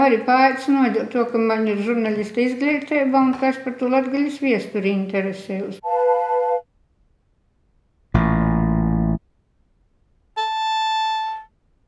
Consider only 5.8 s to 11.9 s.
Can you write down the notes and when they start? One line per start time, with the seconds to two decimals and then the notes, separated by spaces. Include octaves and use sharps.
5.84 B4 F5 A5
8.14 A1 A#2
10.37 A5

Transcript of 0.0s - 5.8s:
arī paaicināja to, ka man ir žurnālista izglītība un ka es par to latgaļas viesturi interesējos.